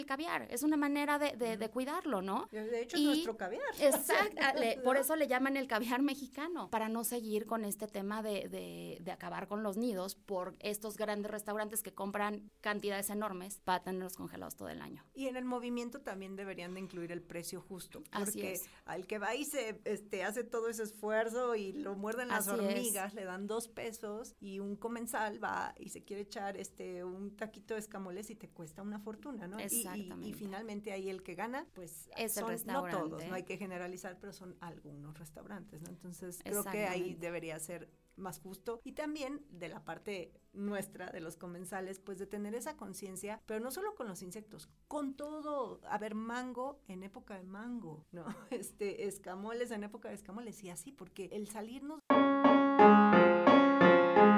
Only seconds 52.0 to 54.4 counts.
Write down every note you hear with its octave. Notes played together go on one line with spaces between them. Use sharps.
C#4
C#4
G#3
F3
C#4
F3
G#3